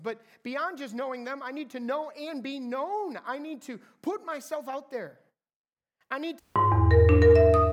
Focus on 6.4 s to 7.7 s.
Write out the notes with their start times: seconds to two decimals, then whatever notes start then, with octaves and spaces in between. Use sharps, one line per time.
6.56 G#2
6.72 E2
6.91 A#4
7.09 D4
7.22 A#4
7.35 E5
7.54 D#6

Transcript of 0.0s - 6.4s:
But beyond just knowing them, I need to know and be known. I need to put myself out there. I need